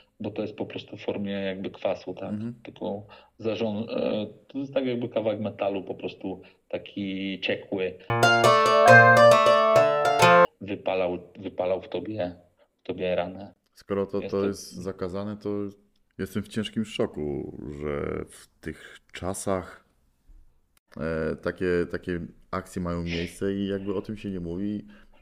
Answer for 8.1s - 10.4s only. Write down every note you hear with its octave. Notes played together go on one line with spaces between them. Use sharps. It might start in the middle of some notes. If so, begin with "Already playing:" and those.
Already playing: A#2
F5
A3 D5
D5
A#2 C5
D5
A3
D5
D3 E5
F5
F3 A3